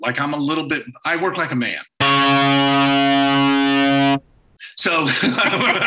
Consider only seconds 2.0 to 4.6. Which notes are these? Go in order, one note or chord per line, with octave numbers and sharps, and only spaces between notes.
C#3 C#5